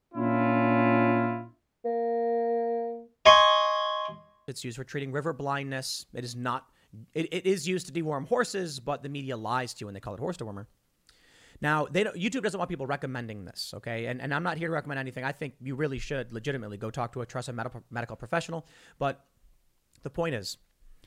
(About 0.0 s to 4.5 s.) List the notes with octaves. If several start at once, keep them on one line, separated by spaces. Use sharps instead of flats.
A#2 C#4 D4 E4 F4
A#3
D#5 G#5 C6 C#6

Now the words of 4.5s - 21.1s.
It's used for treating river blindness. It is not, it, it is used to deworm horses, but the media lies to you when they call it horse dewormer. Now, they don't, YouTube doesn't want people recommending this, okay? And, and I'm not here to recommend anything. I think you really should legitimately go talk to a trusted medical, medical professional. But the point is,